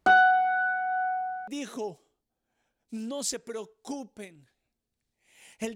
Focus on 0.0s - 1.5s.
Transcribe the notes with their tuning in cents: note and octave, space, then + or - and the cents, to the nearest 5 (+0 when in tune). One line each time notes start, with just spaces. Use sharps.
F#5 +5